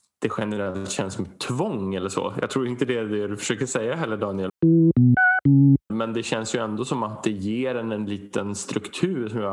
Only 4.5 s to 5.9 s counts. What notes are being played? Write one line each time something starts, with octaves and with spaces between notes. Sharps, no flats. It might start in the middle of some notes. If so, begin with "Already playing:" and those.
E3
B2
F#5
C#3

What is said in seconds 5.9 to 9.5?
Men det känns ju ändå som att det ger en en liten struktur som gör